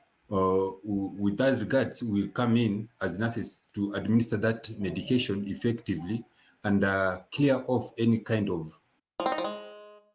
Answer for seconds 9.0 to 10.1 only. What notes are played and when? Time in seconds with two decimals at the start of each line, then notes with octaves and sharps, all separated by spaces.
9.20 F3
9.26 C4
9.32 D#4
9.38 F3
9.44 G#3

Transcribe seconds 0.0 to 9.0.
uh, with that regards, we'll come in as nurses to administer that medication effectively and uh, clear off any kind of